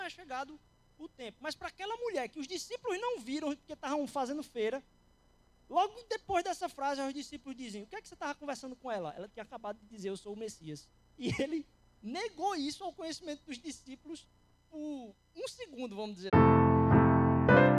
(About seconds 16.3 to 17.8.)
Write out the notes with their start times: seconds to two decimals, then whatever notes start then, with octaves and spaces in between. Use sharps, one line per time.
16.33 F2 C3 E3 A3 A4
16.91 F2 C3 E3 A3
17.49 C3 G3 D4 F4 B4
17.57 C5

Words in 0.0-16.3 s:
é chegado o tempo. Mas para aquela mulher que os discípulos não viram porque estavam fazendo feira, logo depois dessa frase, os discípulos dizem: O que é que você estava conversando com ela? Ela tinha acabado de dizer: Eu sou o Messias. E ele negou isso ao conhecimento dos discípulos por um segundo, vamos dizer